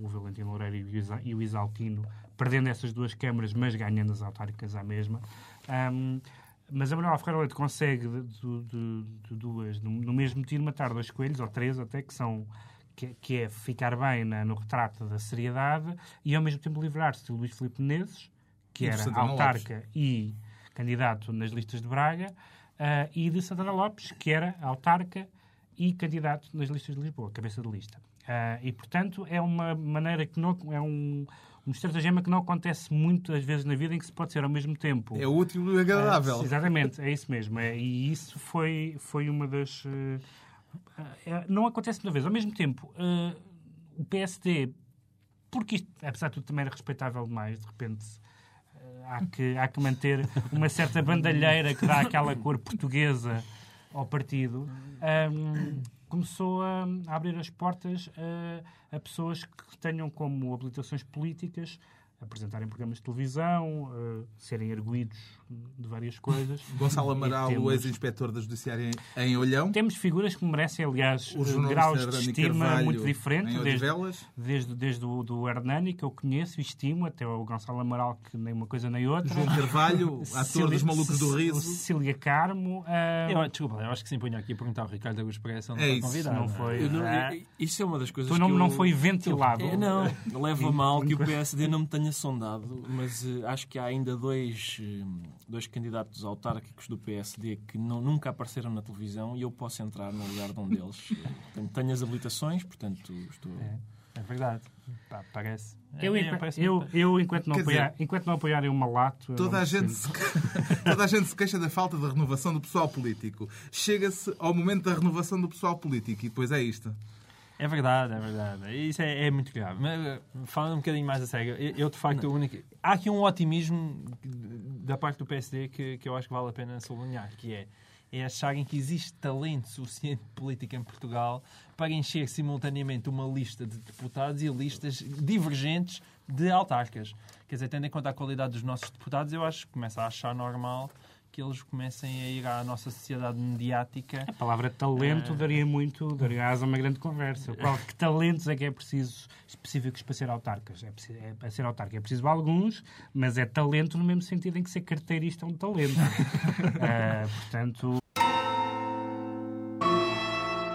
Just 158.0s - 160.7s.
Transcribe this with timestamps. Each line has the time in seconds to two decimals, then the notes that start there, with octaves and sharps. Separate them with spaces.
158.16 A2 B3 C4 A5 A#5 E6
159.81 A#1 F3 E5 C#6